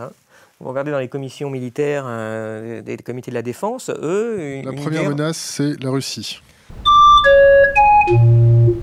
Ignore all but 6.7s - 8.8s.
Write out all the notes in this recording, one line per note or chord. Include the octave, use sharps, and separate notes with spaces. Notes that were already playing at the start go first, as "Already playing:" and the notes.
D6
C#5
G#5
A#2